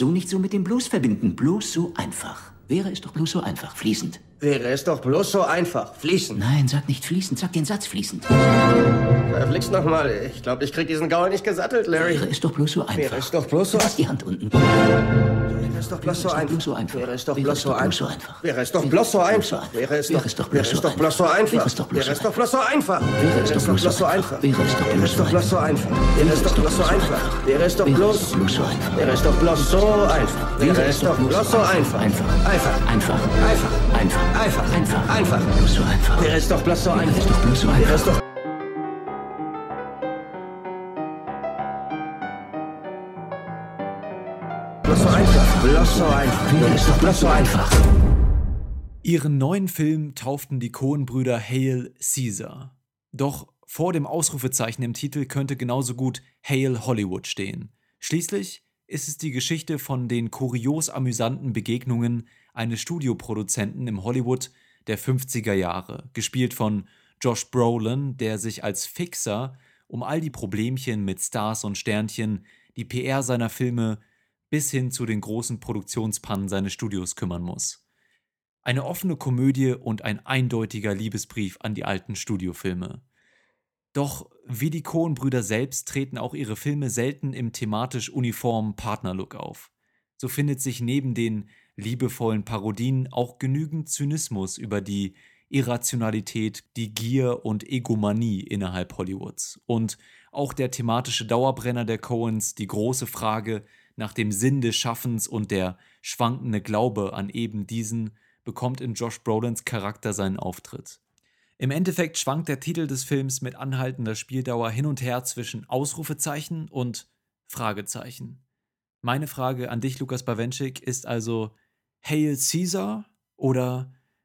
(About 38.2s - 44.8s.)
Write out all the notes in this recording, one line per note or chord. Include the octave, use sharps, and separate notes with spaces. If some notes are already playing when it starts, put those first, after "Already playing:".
Already playing: C3 C#5
C5
D#3
G4
D#3
F#4
C#2 G#4
G#4
D#3
A4
C#2
B4
D#3 C5
F#3
F#3
D#3 D#5
C#2
E5
C#2
D#3 G5
G2 F#5
D#3 D#5
F#3 D5
A1
C#5
A1
G2 D5
D#5
F#3
E5
A1
F5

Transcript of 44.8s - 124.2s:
bloß so einfach. Bloß so einfach. Wäre es doch bloß so einfach. Ihren neuen Film tauften die Coen-Brüder Hail Caesar. Doch vor dem Ausrufezeichen im Titel könnte genauso gut Hail Hollywood stehen. Schließlich ist es die Geschichte von den kurios amüsanten Begegnungen eines Studioproduzenten im Hollywood der 50er Jahre, gespielt von Josh Brolin, der sich als Fixer um all die Problemchen mit Stars und Sternchen, die PR seiner Filme bis hin zu den großen Produktionspannen seines Studios kümmern muss. Eine offene Komödie und ein eindeutiger Liebesbrief an die alten Studiofilme. Doch wie die Coen-Brüder selbst treten auch ihre Filme selten im thematisch uniformen Partnerlook auf. So findet sich neben den liebevollen Parodien auch genügend Zynismus über die Irrationalität, die Gier und Egomanie innerhalb Hollywoods. Und auch der thematische Dauerbrenner der Coens, die große Frage nach dem Sinn des Schaffens und der schwankende Glaube an eben diesen, bekommt in Josh Brolins Charakter seinen Auftritt. Im Endeffekt schwankt der Titel des Films mit anhaltender Spieldauer hin und her zwischen Ausrufezeichen und Fragezeichen. Meine Frage an dich, Lukas Bawenschik, ist also Hail Caesar oder